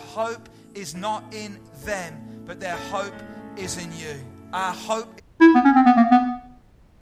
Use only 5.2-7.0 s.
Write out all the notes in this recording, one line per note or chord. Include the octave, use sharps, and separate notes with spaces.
E4
B3
C#4
C4
B3
A#3
B3